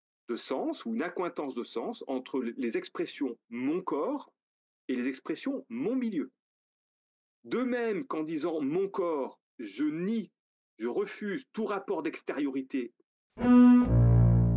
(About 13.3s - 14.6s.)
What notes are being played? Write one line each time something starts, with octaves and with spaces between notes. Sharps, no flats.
B3
A#1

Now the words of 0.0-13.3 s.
de sens ou une accointance de sens entre les expressions mon corps et les expressions mon milieu. De même qu'en disant mon corps, je nie, je refuse tout rapport d'extériorité